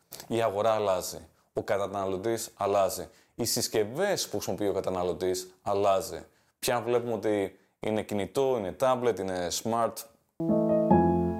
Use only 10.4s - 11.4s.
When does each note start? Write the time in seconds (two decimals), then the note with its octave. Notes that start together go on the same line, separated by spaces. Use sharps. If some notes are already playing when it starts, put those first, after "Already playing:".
Already playing: E3
10.49 A3 D#5
10.69 D#5
10.90 F2 G#5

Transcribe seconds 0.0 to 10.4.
Η αγορά αλλάζει. Ο καταναλωτής αλλάζει. Οι συσκευές που χρησιμοποιεί ο καταναλωτής αλλάζει. Πια βλέπουμε ότι είναι κινητό, είναι tablet, είναι smart